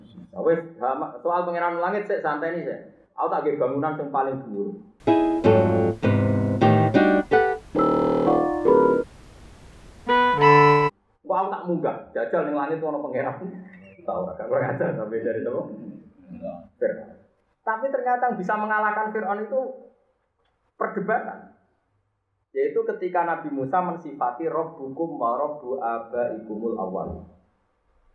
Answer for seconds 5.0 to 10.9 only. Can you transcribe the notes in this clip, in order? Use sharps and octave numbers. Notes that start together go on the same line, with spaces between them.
D#4 E4 G#4
F2 G#2 F#3 G3 F4 A4
E2 G#2 C3 B4
A2 D#3 E3 G4
G3 D4 D#4 F#4
G4 A4 B4 F#5
D#1 D#4 E4 E6
D#4 F4 D5 F5 F#5 C#6
D1 F#4 G#4 A#4 B4 B5
B3 B4
D3 A4 B5 E6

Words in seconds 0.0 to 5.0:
Nah, wes soal pengeran langit sik santai nih sik. Aku tak ge bangunan yang paling dhuwur.